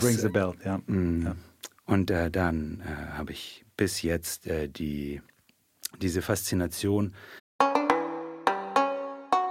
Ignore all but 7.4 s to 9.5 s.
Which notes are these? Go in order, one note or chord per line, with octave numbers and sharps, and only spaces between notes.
C#4
D4
E3
G3
C#4
F#4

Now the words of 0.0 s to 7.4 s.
Rings a bell, ja. Mm. ja. Und äh, dann äh, habe ich bis jetzt äh, die, diese Faszination